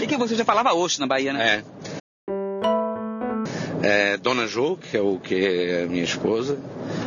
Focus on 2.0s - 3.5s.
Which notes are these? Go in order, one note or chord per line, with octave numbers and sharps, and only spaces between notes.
G3
A3 B4 E5 B5
A3
B3
A3